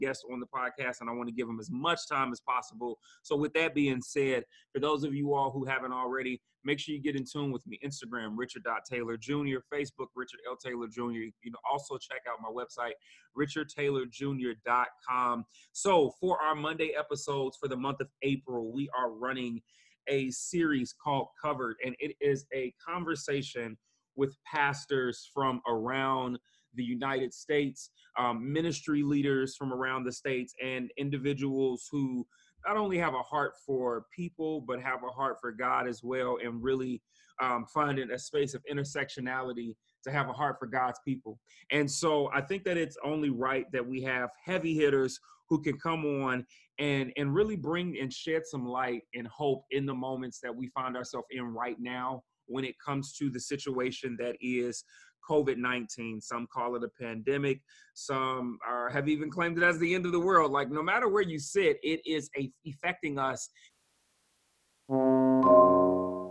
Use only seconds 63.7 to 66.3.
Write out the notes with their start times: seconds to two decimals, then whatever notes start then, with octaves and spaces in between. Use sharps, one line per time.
64.91 C3
65.43 F#2 D#5 C6